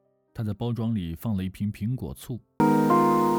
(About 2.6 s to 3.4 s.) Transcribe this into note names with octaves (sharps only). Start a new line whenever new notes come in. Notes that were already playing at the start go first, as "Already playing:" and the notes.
Already playing: D#3 G#3 B3 D#4 A#4
F4